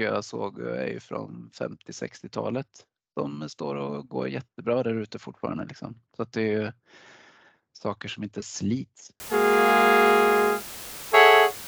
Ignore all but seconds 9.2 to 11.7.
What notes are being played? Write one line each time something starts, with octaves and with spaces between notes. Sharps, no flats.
G#3 A#3 F#4 G#4 F5
G#4 A4 C#5 E5 F#5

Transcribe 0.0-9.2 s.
jag såg eh, är ju från 50-60-talet De står och går jättebra där ute fortfarande. Liksom. Så att det är saker som inte slits